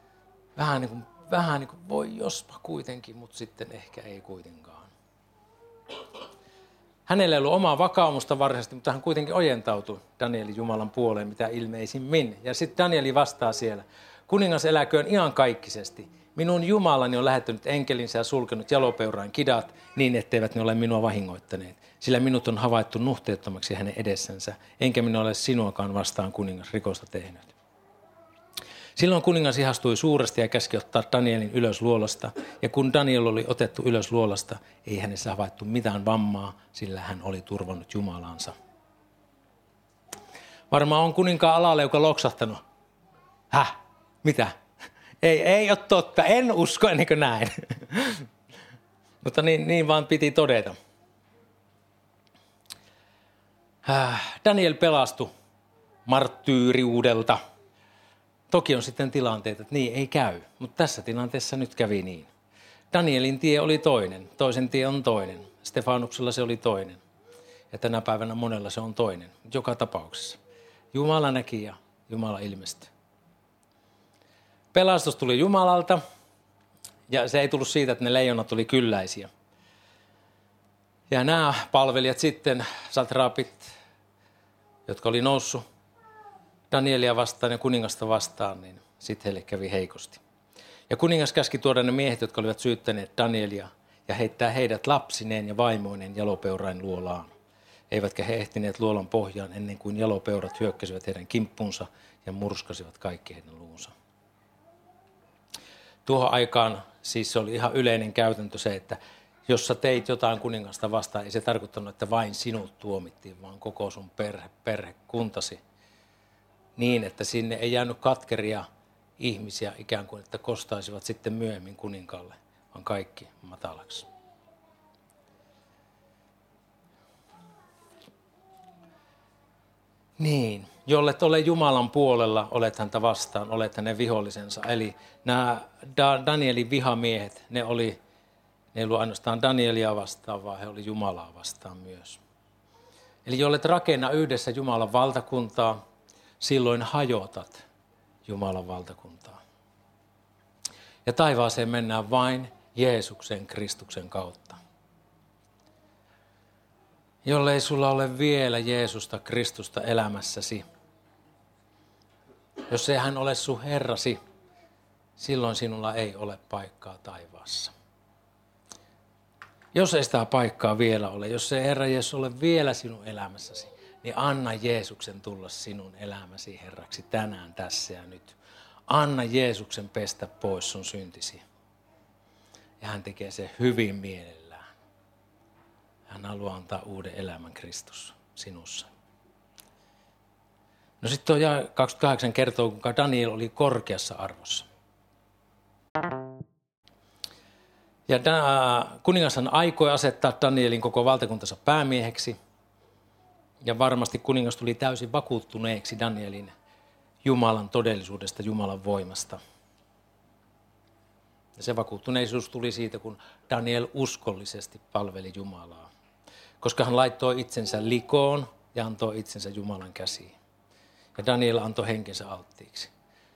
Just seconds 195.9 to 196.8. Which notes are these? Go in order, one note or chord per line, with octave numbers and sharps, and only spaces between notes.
D#3
F3
C3